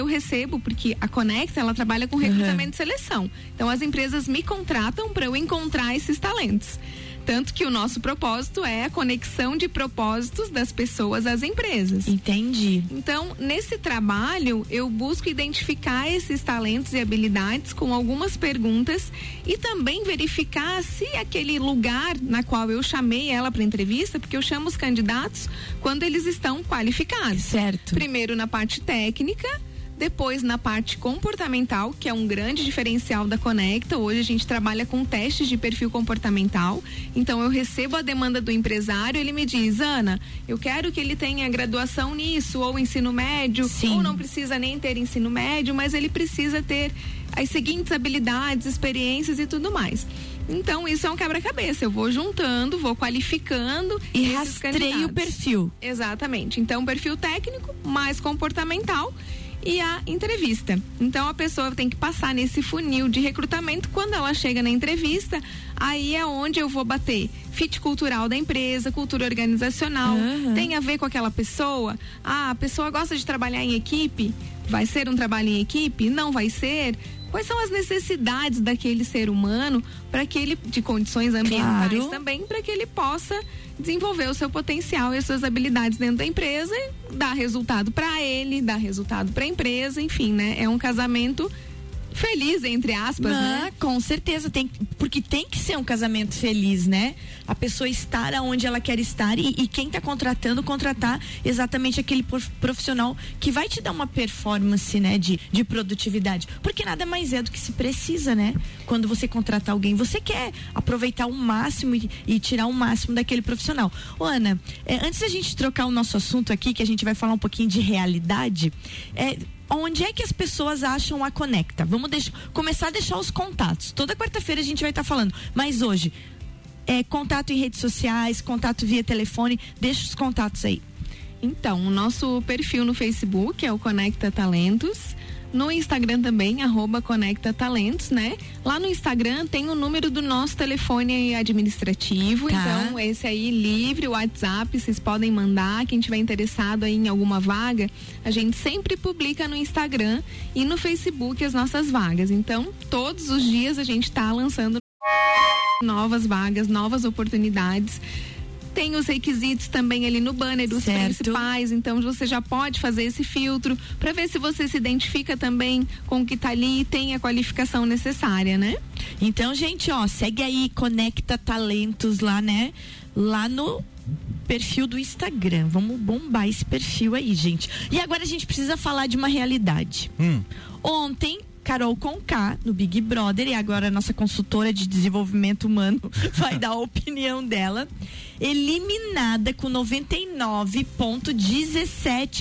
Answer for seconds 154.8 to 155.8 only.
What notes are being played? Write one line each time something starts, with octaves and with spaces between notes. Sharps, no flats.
D#5 G#5 C#6
C6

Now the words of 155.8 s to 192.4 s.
novas vagas, novas oportunidades. Tem os requisitos também ali no banner dos Certo. principais, então você já pode fazer esse filtro para ver se você se identifica também com o que tá ali e tem a qualificação necessária, né? Então, gente, ó, segue aí, Conecta Talentos lá, né? Lá no perfil do Instagram. Vamos bombar esse perfil aí, gente. E agora a gente precisa falar de uma realidade. Hum. Ontem, Carol Conká, no Big Brother, e agora a nossa consultora de desenvolvimento humano vai dar a opinião dela. Eliminada com 99,17.